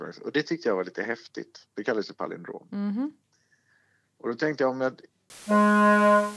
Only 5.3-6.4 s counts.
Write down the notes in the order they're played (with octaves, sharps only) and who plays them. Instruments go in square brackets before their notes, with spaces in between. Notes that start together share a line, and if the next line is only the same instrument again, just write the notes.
[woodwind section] G#3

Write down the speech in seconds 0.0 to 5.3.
Och det tyckte jag var lite häftigt. Det kallas ju palindrom. Mhm. Och då tänkte jag om jag,